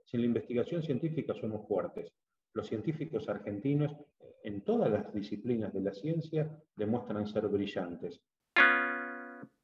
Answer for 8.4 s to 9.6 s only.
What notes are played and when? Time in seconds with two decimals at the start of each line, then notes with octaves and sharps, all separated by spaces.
8.56 B3 C#4 F4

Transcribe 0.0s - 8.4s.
Si en la investigación científica somos fuertes, los científicos argentinos en todas las disciplinas de la ciencia demuestran ser brillantes.